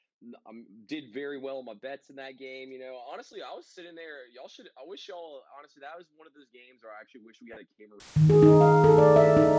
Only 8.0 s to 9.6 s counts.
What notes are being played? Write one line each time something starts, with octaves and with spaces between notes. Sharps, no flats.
D#3
G#4
D#4
F5
A4
D5
E5
D#4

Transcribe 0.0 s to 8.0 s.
I um, did very well on my bets in that game. You know, honestly, I was sitting there. Y'all should. I wish y'all. Honestly, that was one of those games where I actually wish we had a camera